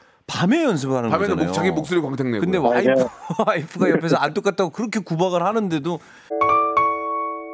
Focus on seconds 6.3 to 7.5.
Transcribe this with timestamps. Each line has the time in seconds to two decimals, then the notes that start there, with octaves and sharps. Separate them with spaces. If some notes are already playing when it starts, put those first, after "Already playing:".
Already playing: E4 A4 D5 F#5
6.41 C#6
6.49 D6
6.77 C#6